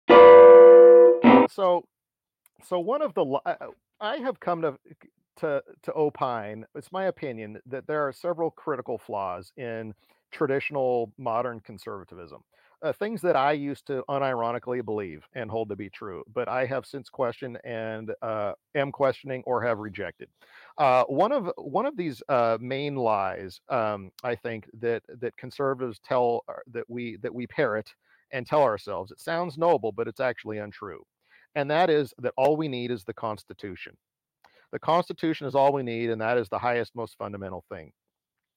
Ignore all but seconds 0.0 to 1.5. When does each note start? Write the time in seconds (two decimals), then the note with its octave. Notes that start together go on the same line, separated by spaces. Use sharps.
0.10 F4 B4 D5
1.24 B2 B3 C4 D#4 G4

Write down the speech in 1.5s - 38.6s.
So, so one of the, I have come to, to, to opine, it's my opinion that there are several critical flaws in traditional modern conservatism uh, things that I used to unironically believe and hold to be true, but I have since questioned and uh, am questioning or have rejected. Uh, one of one of these uh, main lies, um, I think that that conservatives tell uh, that we that we parrot and tell ourselves. It sounds noble, but it's actually untrue, and that is that all we need is the Constitution. The Constitution is all we need, and that is the highest, most fundamental thing.